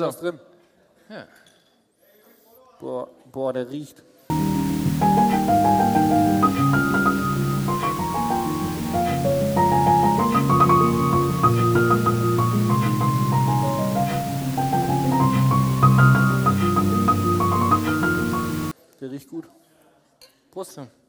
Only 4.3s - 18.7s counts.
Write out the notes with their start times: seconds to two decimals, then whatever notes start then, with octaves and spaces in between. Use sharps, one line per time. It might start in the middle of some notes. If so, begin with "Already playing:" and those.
Already playing: D#2 D#3 C#4 A#5
4.39 G3
4.55 C#4
4.70 D#3
4.85 D#2
5.01 G3 G#5
5.17 A#3 G#5
5.33 D#3 G5
5.48 G#2 F5
5.64 G3 G#5
5.79 A#3 G5
5.95 D#3 G5
6.11 G#2 F5
6.26 G3
6.42 C#4 D#6
6.58 C#3
6.73 C#2 F6
6.90 G3 F6
7.05 C#4 D#6
7.21 C#3
7.36 C#2
7.51 G3
7.67 F4 C6
7.83 D#3 C#6
7.98 F2 A#5
8.14 A#3 G#5
8.30 F4 G5
8.46 D#3
8.62 F2
8.77 A#3
8.93 F2 F5
9.08 C#3
9.24 F2 C#5
9.40 G#3
9.56 F2 A#5
9.72 C#3 G#5
9.87 F2 G#5
10.03 G#3 A#5
10.18 A#3 C6
10.34 C#3 D#6
10.50 F2 C#6
10.60 D#6
10.66 F3 C#6
10.81 A#3
10.97 C#3
11.12 F2 C#6
11.29 F3
11.43 A#2 D#6
11.60 F3
11.75 A#2 F6
11.90 G#3 D#6
12.06 A#2 D#6
12.23 F3
12.37 A#2 C#6
12.53 G#3
12.69 C3 C6
12.86 D#3
13.00 C3 C6
13.16 G3
13.32 C3 A#5
13.47 D#3 G#5
13.63 C3 C#5
13.78 G3 D#5
13.95 C#3 F5
14.10 F3 F5
14.27 C#3
14.41 C4
14.57 C#3 G5
14.73 F3 G5
14.83 G5
14.89 C#3 G#5
15.04 C4
15.11 A#5
15.20 C2 C6
15.36 C3
15.51 C2 C#6
15.67 G3
15.82 C2 D#6
15.98 C3 F6
16.14 C2 F6
16.30 G3
16.45 G2 D#6
16.61 F3
16.76 G2 D#6
16.92 A#3
17.08 G2 D#6
17.24 F3
17.40 G2 C#6
17.52 A#3 C6
17.61 C#6
17.70 D#4 D#6
17.87 D#3 F6
18.02 F2 F6
18.19 A#3
18.33 D#4 C#6
18.49 D#3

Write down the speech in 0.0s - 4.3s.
schon was drin? Ja. Boah, boah, der riecht.